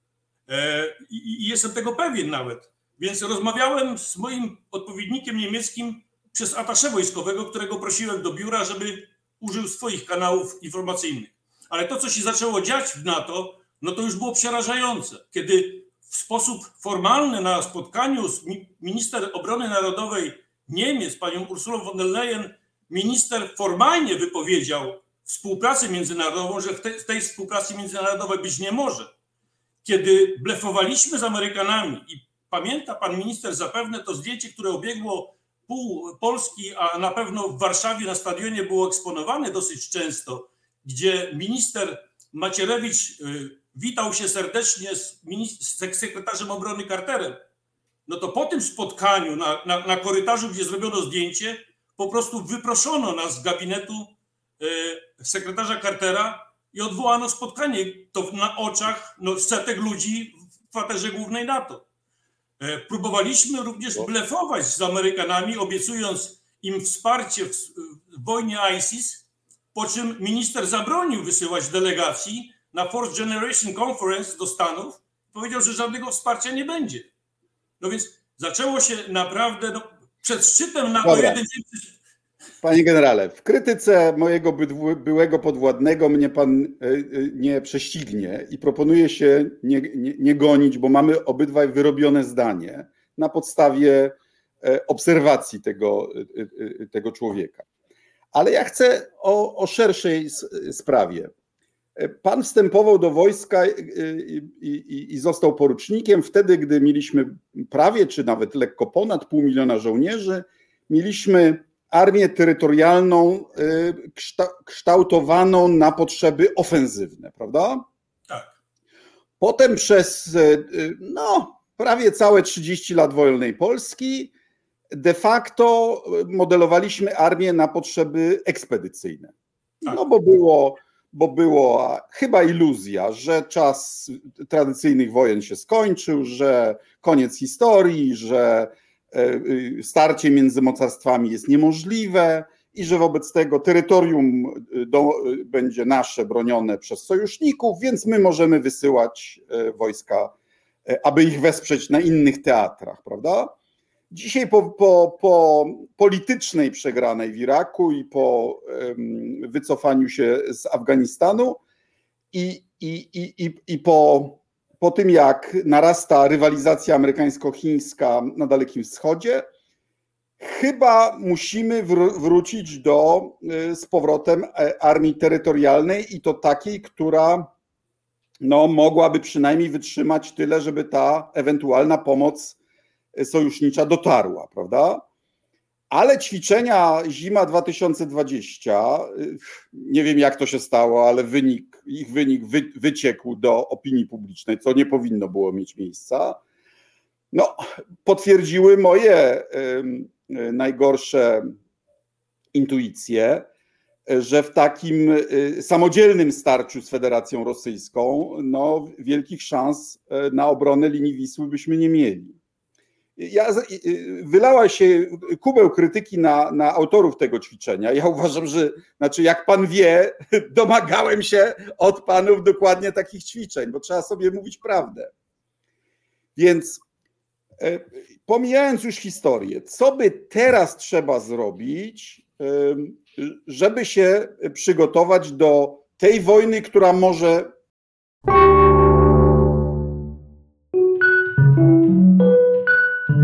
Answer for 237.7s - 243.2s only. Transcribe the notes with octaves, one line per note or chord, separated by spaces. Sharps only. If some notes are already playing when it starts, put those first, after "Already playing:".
D2 G4 C#6
F#4
F#6
C#3
E4
F#3
B4
F#6
D3